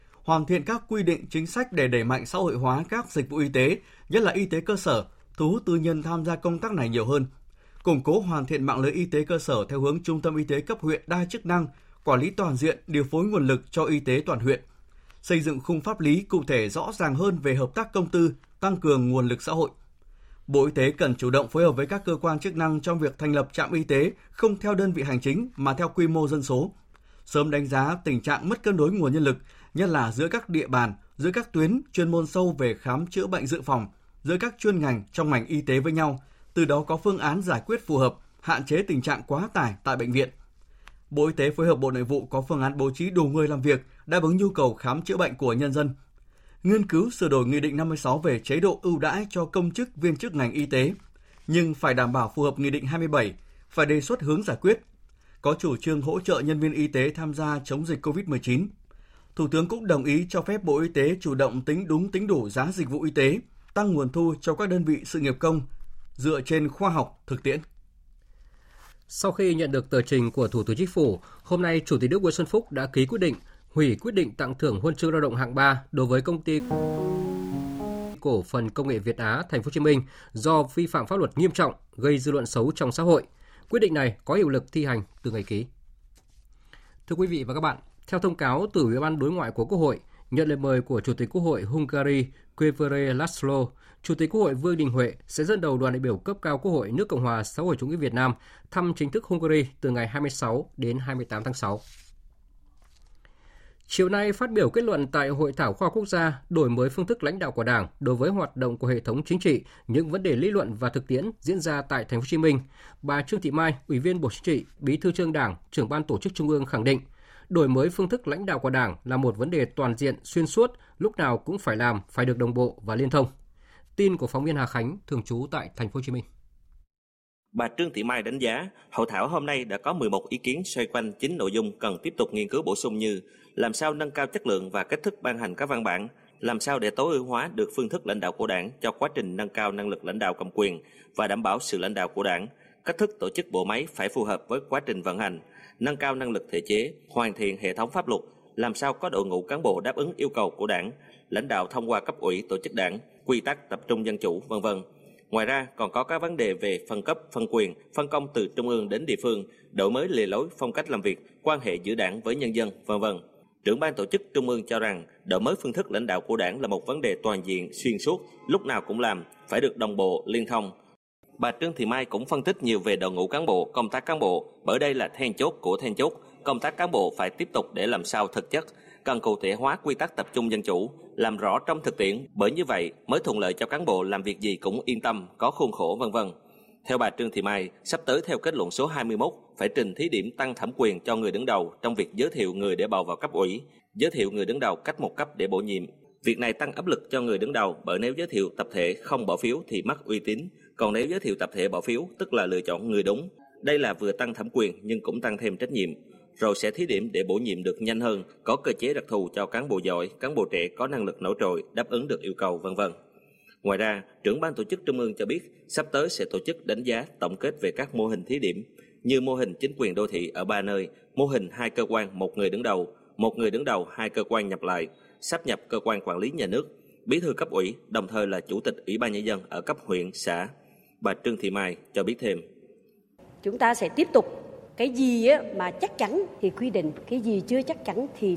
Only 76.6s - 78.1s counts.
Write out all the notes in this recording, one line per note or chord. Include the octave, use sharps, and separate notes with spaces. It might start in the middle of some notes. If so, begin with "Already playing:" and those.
Already playing: B3
D#3
F#3
C#4
C#3
G#3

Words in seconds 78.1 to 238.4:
cổ phần công nghệ Việt Á Thành phố Hồ Chí Minh do vi phạm pháp luật nghiêm trọng gây dư luận xấu trong xã hội. Quyết định này có hiệu lực thi hành từ ngày ký. Thưa quý vị và các bạn, theo thông cáo từ Ủy ban Đối ngoại của Quốc hội, nhận lời mời của Chủ tịch Quốc hội Hungary Quevere Laszlo, Chủ tịch Quốc hội Vương Đình Huệ sẽ dẫn đầu đoàn đại biểu cấp cao Quốc hội nước Cộng hòa xã hội chủ nghĩa Việt Nam thăm chính thức Hungary từ ngày 26 đến 28 tháng 6. Chiều nay phát biểu kết luận tại Hội thảo khoa quốc gia đổi mới phương thức lãnh đạo của Đảng đối với hoạt động của hệ thống chính trị, những vấn đề lý luận và thực tiễn diễn ra tại Thành phố Hồ Chí Minh, bà Trương Thị Mai, Ủy viên Bộ Chính trị, Bí thư Trung Đảng, trưởng ban tổ chức Trung ương khẳng định, đổi mới phương thức lãnh đạo của Đảng là một vấn đề toàn diện, xuyên suốt, lúc nào cũng phải làm, phải được đồng bộ và liên thông. Tin của phóng viên Hà Khánh thường trú tại Thành phố Hồ Chí Minh. Bà Trương Thị Mai đánh giá, hội thảo hôm nay đã có 11 ý kiến xoay quanh chín nội dung cần tiếp tục nghiên cứu bổ sung như làm sao nâng cao chất lượng và cách thức ban hành các văn bản, làm sao để tối ưu hóa được phương thức lãnh đạo của Đảng cho quá trình nâng cao năng lực lãnh đạo cầm quyền và đảm bảo sự lãnh đạo của Đảng, cách thức tổ chức bộ máy phải phù hợp với quá trình vận hành, nâng cao năng lực thể chế, hoàn thiện hệ thống pháp luật, làm sao có đội ngũ cán bộ đáp ứng yêu cầu của Đảng, lãnh đạo thông qua cấp ủy tổ chức Đảng, quy tắc tập trung dân chủ, vân vân. Ngoài ra, còn có các vấn đề về phân cấp, phân quyền, phân công từ trung ương đến địa phương, đổi mới lề lối, phong cách làm việc, quan hệ giữa đảng với nhân dân, vân vân. Trưởng ban tổ chức Trung ương cho rằng đổi mới phương thức lãnh đạo của đảng là một vấn đề toàn diện, xuyên suốt, lúc nào cũng làm, phải được đồng bộ, liên thông. Bà Trương Thị Mai cũng phân tích nhiều về đội ngũ cán bộ, công tác cán bộ, bởi đây là then chốt của then chốt. Công tác cán bộ phải tiếp tục để làm sao thực chất, cần cụ thể hóa quy tắc tập trung dân chủ, làm rõ trong thực tiễn, bởi như vậy mới thuận lợi cho cán bộ làm việc gì cũng yên tâm, có khuôn khổ vân vân. Theo bà Trương Thị Mai, sắp tới theo kết luận số 21 phải trình thí điểm tăng thẩm quyền cho người đứng đầu trong việc giới thiệu người để bầu vào cấp ủy, giới thiệu người đứng đầu cách một cấp để bổ nhiệm. Việc này tăng áp lực cho người đứng đầu bởi nếu giới thiệu tập thể không bỏ phiếu thì mất uy tín, còn nếu giới thiệu tập thể bỏ phiếu tức là lựa chọn người đúng. Đây là vừa tăng thẩm quyền nhưng cũng tăng thêm trách nhiệm rồi sẽ thí điểm để bổ nhiệm được nhanh hơn, có cơ chế đặc thù cho cán bộ giỏi, cán bộ trẻ có năng lực nổi trội, đáp ứng được yêu cầu vân vân. Ngoài ra, trưởng ban tổ chức Trung ương cho biết sắp tới sẽ tổ chức đánh giá tổng kết về các mô hình thí điểm như mô hình chính quyền đô thị ở ba nơi, mô hình hai cơ quan một người đứng đầu, một người đứng đầu hai cơ quan nhập lại, sắp nhập cơ quan quản lý nhà nước, bí thư cấp ủy, đồng thời là chủ tịch ủy ban nhân dân ở cấp huyện, xã. Bà Trương Thị Mai cho biết thêm. Chúng ta sẽ tiếp tục cái gì á, mà chắc chắn thì quy định cái gì chưa chắc chắn thì